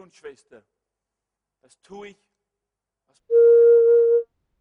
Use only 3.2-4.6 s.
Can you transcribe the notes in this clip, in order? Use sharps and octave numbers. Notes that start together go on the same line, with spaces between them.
A#4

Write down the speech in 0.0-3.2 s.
und Schwestern, das tue ich aus